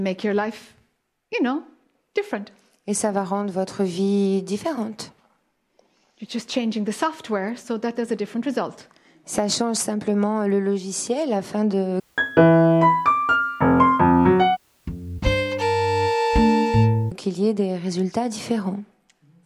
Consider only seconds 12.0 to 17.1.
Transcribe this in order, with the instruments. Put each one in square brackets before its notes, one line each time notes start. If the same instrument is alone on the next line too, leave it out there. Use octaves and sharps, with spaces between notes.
[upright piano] G#6
E3
B5
D6
F6
F1
C6
F2
F#3
F#5
[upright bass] F2
[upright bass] G2 D4 [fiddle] C5
[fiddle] A#4 A5
[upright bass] A3 D4
A2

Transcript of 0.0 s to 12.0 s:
make your life, you know, different. et ça va rendre votre vie différente. You're just changing the software so that there's a different result. Ça change simplement le logiciel afin de